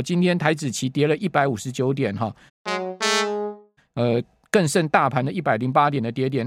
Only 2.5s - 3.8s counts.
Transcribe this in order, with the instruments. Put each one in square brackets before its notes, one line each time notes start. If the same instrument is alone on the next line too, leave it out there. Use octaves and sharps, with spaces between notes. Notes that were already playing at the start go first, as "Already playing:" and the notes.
[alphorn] F#3 [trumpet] G#3
[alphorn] G#3 [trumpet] A3